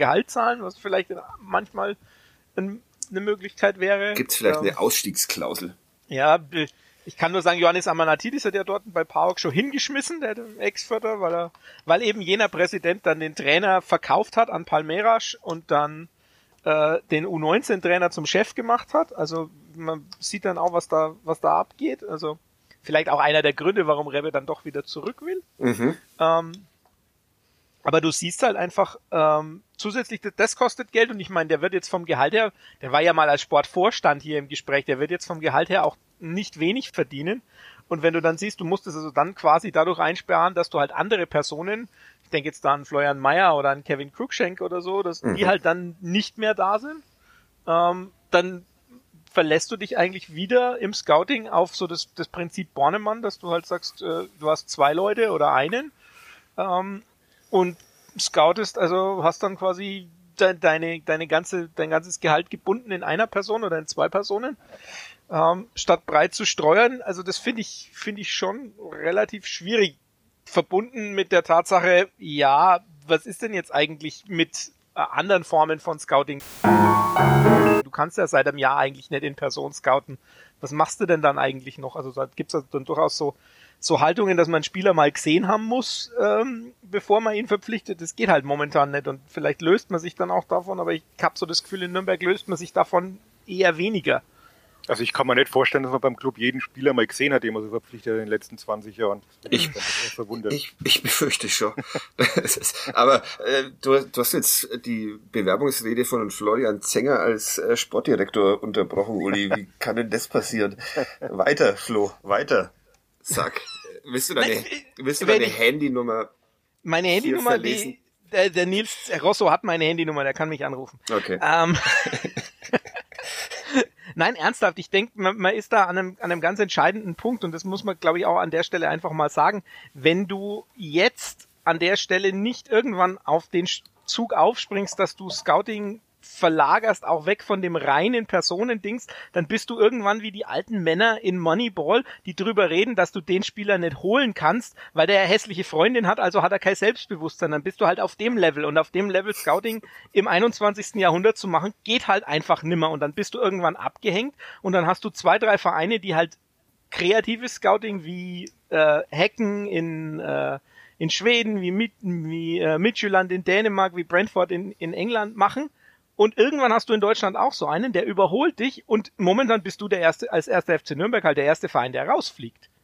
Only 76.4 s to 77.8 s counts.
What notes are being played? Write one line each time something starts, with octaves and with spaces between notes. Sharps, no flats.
G#2 F3 A5
C#6
C#2 F#2 F#5
A#2 E3 A3 D#4 E4 G#4
G#4 E7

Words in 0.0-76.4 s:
Gehalt zahlen, was vielleicht manchmal eine Möglichkeit wäre. Gibt es vielleicht ähm, eine Ausstiegsklausel? Ja, ich kann nur sagen, Johannes Amanatidis hat ja dort bei PAOK schon hingeschmissen, der Ex-Förder, weil er, weil eben jener Präsident dann den Trainer verkauft hat an Palmeiras und dann äh, den U19-Trainer zum Chef gemacht hat. Also man sieht dann auch, was da, was da abgeht. Also vielleicht auch einer der Gründe, warum Rebbe dann doch wieder zurück will. Mhm. Ähm, aber du siehst halt einfach, ähm, zusätzlich, das kostet Geld und ich meine, der wird jetzt vom Gehalt her, der war ja mal als Sportvorstand hier im Gespräch, der wird jetzt vom Gehalt her auch nicht wenig verdienen. Und wenn du dann siehst, du musst es also dann quasi dadurch einsperren, dass du halt andere Personen, ich denke jetzt da an Florian Mayer oder an Kevin Cruikshank oder so, dass mhm. die halt dann nicht mehr da sind, ähm, dann verlässt du dich eigentlich wieder im Scouting auf so das, das Prinzip Bornemann, dass du halt sagst, äh, du hast zwei Leute oder einen ähm, und scoutest, also hast dann quasi de deine, deine ganze, dein ganzes Gehalt gebunden in einer Person oder in zwei Personen, ähm, statt breit zu steuern. Also das finde ich, finde ich schon relativ schwierig. Verbunden mit der Tatsache, ja, was ist denn jetzt eigentlich mit äh, anderen Formen von Scouting?